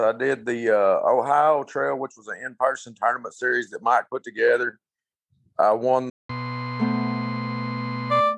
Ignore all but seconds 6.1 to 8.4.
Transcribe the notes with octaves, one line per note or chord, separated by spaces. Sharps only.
B2 C6
A3 B3 C5
D5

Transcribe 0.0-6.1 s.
I did the uh, Ohio Trail, which was an in-person tournament series that Mike put together. I won